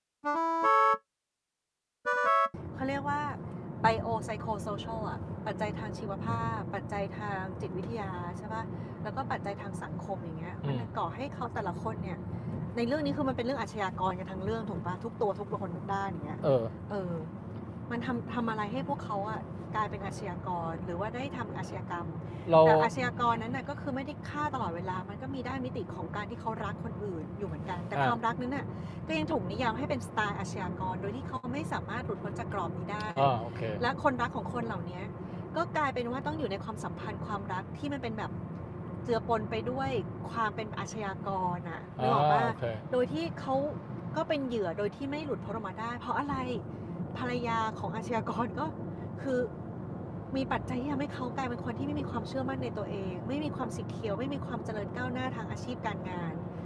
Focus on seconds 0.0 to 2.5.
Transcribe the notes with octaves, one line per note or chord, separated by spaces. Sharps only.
D4
E4
A4 C#5
B4 D5
D5
C#5 E5